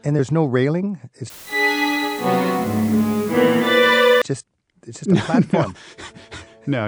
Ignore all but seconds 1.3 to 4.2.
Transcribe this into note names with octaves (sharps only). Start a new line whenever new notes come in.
D4 G#4 B6
C3 F#3 B3 F4 F#4
D2 G#2
G#3
A#2 D#3 E3 B3
B4 C5 D5 A6